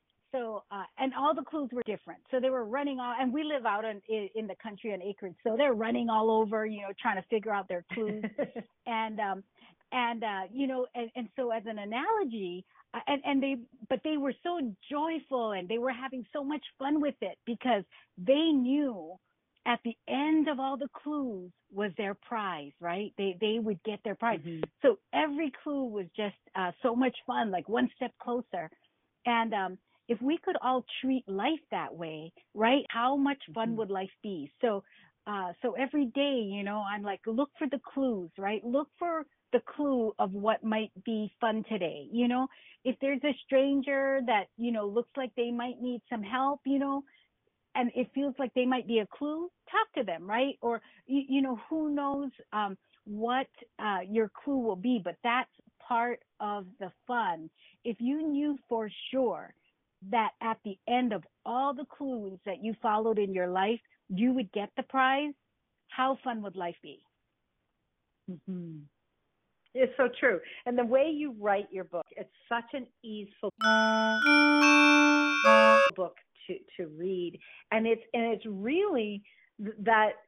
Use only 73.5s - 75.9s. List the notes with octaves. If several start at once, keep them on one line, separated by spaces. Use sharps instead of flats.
A3 E6 F#6
D4 F6 D7
C#6 G6 E7
A3 C#5 D#6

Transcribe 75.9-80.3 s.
book to, to read. And it's, and it's really that